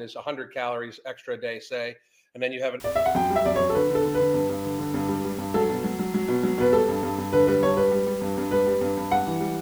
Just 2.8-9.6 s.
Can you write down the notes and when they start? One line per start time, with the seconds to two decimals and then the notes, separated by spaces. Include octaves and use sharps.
2.84 D5
2.95 E5
3.06 F#5
3.15 F#2 G5
3.30 G3
3.36 E5
3.45 F#2 D5
3.56 F#2 C#5
3.70 A4
3.75 D3 B4
3.90 D3
3.95 A4
4.05 D3
4.15 B4
4.20 D3
4.34 G2
4.49 G2
4.65 D3
4.79 D3
4.94 G2
5.09 G3
5.25 G3
5.38 G2
5.54 F#3 A4
5.69 B2
5.84 F#3
5.99 F#3
6.14 F#3
6.28 B2
6.43 F#3
6.58 B2 B4
6.73 G3 A4
6.88 G2
7.03 G2
7.18 G2
7.33 D3 B4
7.47 G3 B4
7.63 G2 C#5
7.77 G3 B4
7.92 G3
8.06 G3
8.21 G2
8.37 G2
8.51 G3 B4
8.67 G3
8.81 G2
8.97 G2
9.11 G3 F#5
9.27 E3
9.41 G3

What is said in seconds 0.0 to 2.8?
is 100 calories extra a day, say. And then you have an